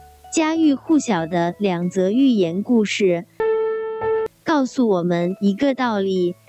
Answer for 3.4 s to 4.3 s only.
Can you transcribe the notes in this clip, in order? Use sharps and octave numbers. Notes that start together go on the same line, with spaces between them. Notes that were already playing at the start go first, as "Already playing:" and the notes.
Already playing: A4
A4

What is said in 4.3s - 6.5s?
告诉我们一个道理：